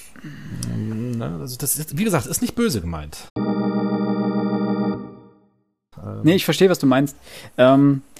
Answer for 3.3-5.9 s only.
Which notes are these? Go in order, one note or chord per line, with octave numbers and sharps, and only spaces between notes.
B2 G3 G#3 D#4 A#4 D6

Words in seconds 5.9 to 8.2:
Ähm, Nee, ich verstehe, was du meinst. Ähm,